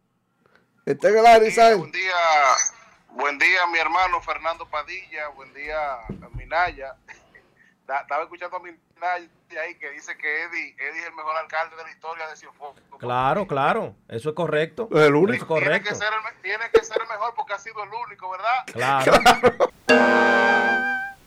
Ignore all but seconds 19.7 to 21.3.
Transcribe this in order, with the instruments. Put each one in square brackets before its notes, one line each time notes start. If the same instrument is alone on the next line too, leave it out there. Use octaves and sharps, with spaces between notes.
[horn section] A#2 G#3 [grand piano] B3 [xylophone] A#4 D#5 G#6 [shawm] G5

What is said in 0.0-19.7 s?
¿Está aire, Isael? Buen día, buen día, mi hermano Fernando Padilla. Buen día, Minaya. Estaba escuchando a Ahí que dice que Eddie, Eddie es el mejor alcalde de la historia de Cienfuegos. Claro, claro. Eso es correcto. El único. Eso es Tiene correcto. que, ser el, me- tiene que ser el mejor porque ha sido el único, ¿verdad? Claro.